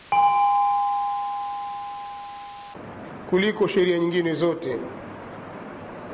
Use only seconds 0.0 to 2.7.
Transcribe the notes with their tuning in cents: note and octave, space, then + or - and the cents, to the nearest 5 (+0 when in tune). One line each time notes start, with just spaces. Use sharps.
G#5 -40 C6 -25